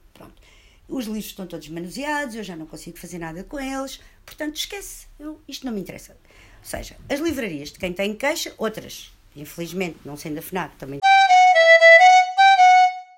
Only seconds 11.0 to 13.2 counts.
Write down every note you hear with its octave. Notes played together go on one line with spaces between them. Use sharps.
G5
F#5
E5
E5
F#5
G5
F#5